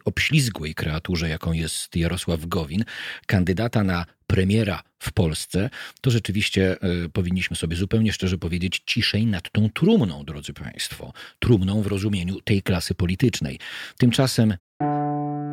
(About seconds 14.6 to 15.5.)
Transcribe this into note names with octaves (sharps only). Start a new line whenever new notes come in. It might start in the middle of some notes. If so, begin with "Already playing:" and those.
D3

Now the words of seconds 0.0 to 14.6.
obślizgłej kreaturze, jaką jest Jarosław Gowin, kandydata na premiera w Polsce, to rzeczywiście y, powinniśmy sobie zupełnie szczerze powiedzieć ciszej nad tą trumną, drodzy Państwo. Trumną w rozumieniu tej klasy politycznej. Tymczasem,